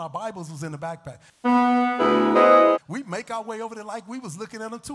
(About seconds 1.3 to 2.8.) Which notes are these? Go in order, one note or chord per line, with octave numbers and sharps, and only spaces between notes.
B3
D2 E4 G#4 B4
B3 E4 G#4 C5 D#5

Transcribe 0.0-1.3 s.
Our Bibles was in the backpack.